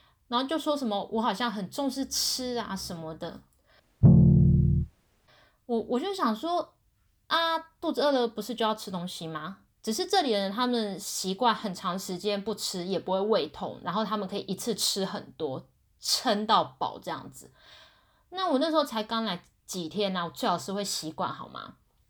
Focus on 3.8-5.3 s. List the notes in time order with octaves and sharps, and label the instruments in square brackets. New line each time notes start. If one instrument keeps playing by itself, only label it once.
[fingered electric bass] D#1 C#3 F3 A3